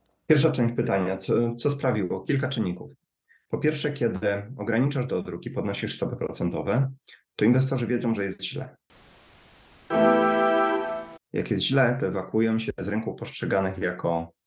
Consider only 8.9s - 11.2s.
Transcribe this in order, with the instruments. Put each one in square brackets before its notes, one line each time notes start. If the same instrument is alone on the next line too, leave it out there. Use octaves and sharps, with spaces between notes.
[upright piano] E3 A3 B3 [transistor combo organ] E4 G4